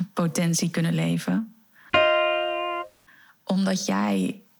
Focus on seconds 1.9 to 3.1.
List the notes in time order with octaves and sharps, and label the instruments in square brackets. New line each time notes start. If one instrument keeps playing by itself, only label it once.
[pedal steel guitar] F4 [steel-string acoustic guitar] C5 D#5